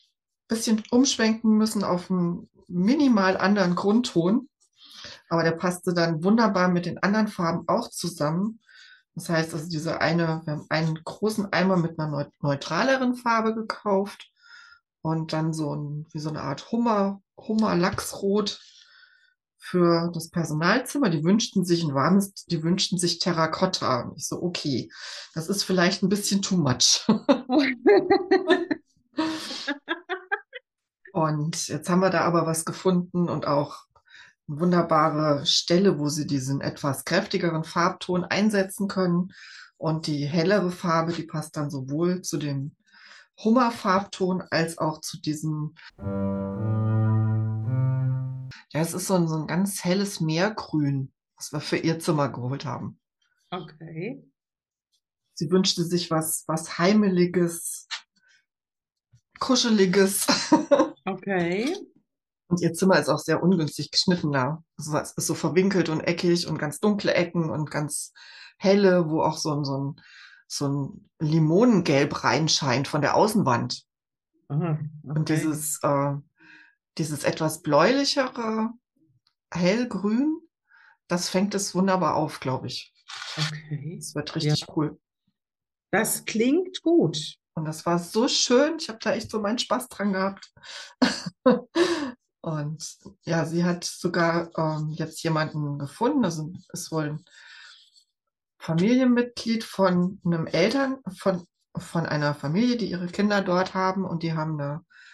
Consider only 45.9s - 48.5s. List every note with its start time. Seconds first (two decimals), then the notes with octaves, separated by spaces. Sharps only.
46.01 G2
46.55 A2
47.65 C3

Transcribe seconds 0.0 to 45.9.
bisschen umschwenken müssen auf einen minimal anderen Grundton. Aber der passte dann wunderbar mit den anderen Farben auch zusammen. Das heißt, also diese eine, wir haben einen großen Eimer mit einer neu- neutraleren Farbe gekauft und dann so ein, wie so eine Art Hummer, Hummer-Lachsrot für das Personalzimmer. Die wünschten sich ein warmes, die wünschten sich Terrakotta. Und ich so, okay, das ist vielleicht ein bisschen too much. Und jetzt haben wir da aber was gefunden und auch eine wunderbare Stelle, wo sie diesen etwas kräftigeren Farbton einsetzen können. Und die hellere Farbe, die passt dann sowohl zu dem Hummerfarbton als auch zu diesem,